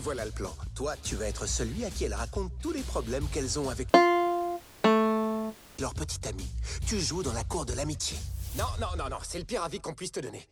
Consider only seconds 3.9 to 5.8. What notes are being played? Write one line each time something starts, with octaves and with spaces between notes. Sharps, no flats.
F4
A3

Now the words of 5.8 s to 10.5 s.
leur petite amie. Tu joues dans la cour de l'amitié. Non, non, non, non, c'est le pire avis qu'on puisse te donner.